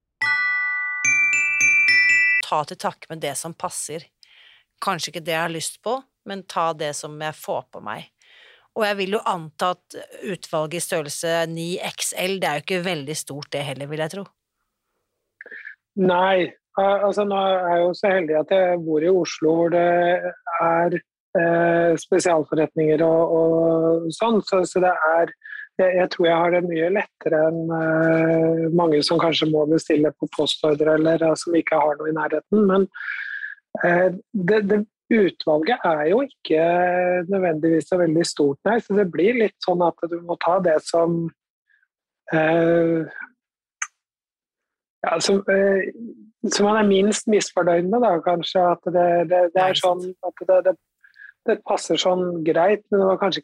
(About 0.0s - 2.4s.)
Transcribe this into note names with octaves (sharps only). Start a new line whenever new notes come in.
A5 D6 F#6 B6
D7
E7
D7
B6
E7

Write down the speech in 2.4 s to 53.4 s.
ta til takke med det som passer. Kanskje ikke det jeg har lyst på, men ta det som jeg får på meg. Og jeg vil jo anta at utvalget i størrelse 9XL, det er jo ikke veldig stort det heller, vil jeg tro. Nei, altså nå er jeg jo så heldig at jeg bor i Oslo hvor det er eh, spesialforretninger og, og sånn, så, så, det er jeg, jeg, tror jeg har det mye lettere enn eh, mange som kanskje må bestille på postordre eller uh, som ikke har noe i nærheten. Men eh, det, det, utvalget er jo ikke nødvendigvis så veldig stort, nei. Så det blir litt sånn at du må ta det som eh, ja, som, eh, som, man er minst misfornøyd med, da, kanskje. At det, det, det er sånn at det, det, passer sånn greit, men det var kanskje